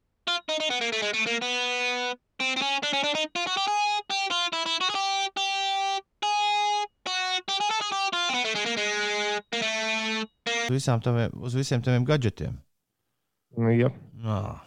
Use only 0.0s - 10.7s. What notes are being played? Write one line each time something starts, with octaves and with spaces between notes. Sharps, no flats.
F4
D#4
D#4
B3
A#3
A3
G#3
A3
A#3
B3
C4
C4
C#4
D4
C#4
D4
D#4
F4
F#4
G4
G#4
G4
F4
E4
E4
F#4
G#4
G4
G4
G#4
F#4
G4
G#4
A4
G#4
G4
F4
C4
B3
A3
G#3
A#3
G#3
A#3
A3
A#3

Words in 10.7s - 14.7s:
taviem, uz visiem taviem gadgetiem. Nu, jā. Nā,